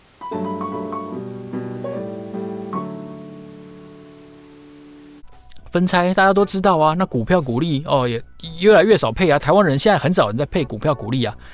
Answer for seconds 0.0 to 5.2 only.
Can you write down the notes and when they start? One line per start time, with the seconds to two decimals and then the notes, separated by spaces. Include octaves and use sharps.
0.21 B5
0.31 G2 F#3 A3 A5
0.45 B5
0.61 C#6
0.72 G2 F#3 A3 B5
0.92 C#6
1.12 B2 G3
1.53 B2 G3
1.84 C#5
1.92 A2 G3 D5
2.33 A2 G3
2.73 D3 F#3 A3 C#6